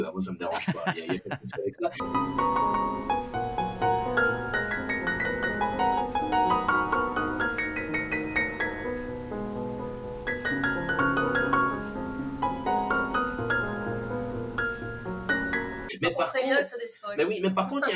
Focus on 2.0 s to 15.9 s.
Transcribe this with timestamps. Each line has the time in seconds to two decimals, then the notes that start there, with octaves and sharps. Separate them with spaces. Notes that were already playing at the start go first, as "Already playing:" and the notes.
Already playing: F2 G#3 B5 D#6
2.14 C#3 B5 D#6
2.38 B3 A#5 C#6
2.56 A#5 C#6
2.62 G#3
2.74 A#5 C#6
2.85 F2
3.10 B3 G#5
3.34 A#2 F#5
3.58 F#3 G#5
3.81 A#2 F#5 A#5
4.06 B3
4.17 F6 G#6
4.29 A#2
4.53 G#3 F#6 A#6
4.71 G#6 B6
4.77 F2
4.89 A#6 C#7
5.01 F3
5.07 F#6 A#6
5.20 B6
5.25 B3 F#6 A#6
5.43 F#6 A#6
5.49 G#3
5.61 G#5 B5
5.73 F2
5.79 F#5 A#5
5.97 B3 G#5
6.15 G#5
6.21 G#2
6.32 F#5 A#5
6.44 F#3
6.50 B5 D#6
6.68 G#2 C#6 F6
6.92 B3 C#6 F6
7.16 G#2 D#6 F#6
7.40 A#3 F6 G#6
7.58 A#6 C#7
7.65 G#2
7.76 B6 D#7
7.88 D#3
7.94 A#6 C#7
8.12 G#2 B6 D#7
8.36 A#3 A#6 C#7
8.60 G#2 G#6 B6
8.84 B3
9.08 B2
9.31 G#3
9.55 B2
9.79 B3
10.04 B2
10.27 B3 G#6 B6
10.45 F#6 A#6
10.51 C#3
10.63 F6 G#6
10.75 F3
10.89 F#6
10.99 C#3 C#6 F6
11.17 D#6 F#6
11.23 B3
11.35 F6 G#6
11.47 C#3
11.53 C#6 F6
11.71 G#3
11.95 F2
12.18 C#3
12.42 F2 G#5 B5
12.66 G#3 F#5 A#5
12.90 F2 C#6 F6
13.14 B3 D#6 F#6
13.38 A#2
13.50 F6 G#6
13.63 G#3
13.86 A#2
14.10 B3
14.33 A#2
14.58 A#3 F6 G#6
14.82 A#2
15.05 F#3
15.29 C#4 F#6 A#6
15.53 A#3 G#6 B6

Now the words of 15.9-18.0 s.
Mais On par très bien que contre, ça des mais oui, mais par contre, il